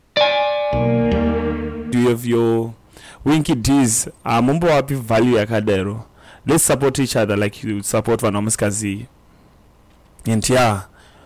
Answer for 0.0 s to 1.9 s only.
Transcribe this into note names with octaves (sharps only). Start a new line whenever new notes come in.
D5 G#5
B1 D#3 A#3
D#2 G3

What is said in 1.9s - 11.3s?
you have your winky ds. Hamumbowapi value yakadaro let's support each other like you support vanhu vamusikazivi and yeah